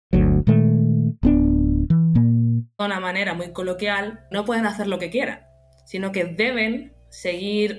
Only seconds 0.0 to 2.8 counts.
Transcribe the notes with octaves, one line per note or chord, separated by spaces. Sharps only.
G1 D2 F#3
A#2 D#3 G#3 A3
D1 B3 D4
E3
A#2 A#3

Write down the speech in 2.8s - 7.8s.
de una manera muy coloquial, no pueden hacer lo que quieran, sino que deben seguir